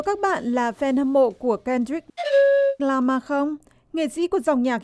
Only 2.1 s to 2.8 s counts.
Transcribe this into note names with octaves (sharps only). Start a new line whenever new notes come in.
F5
D5
C#5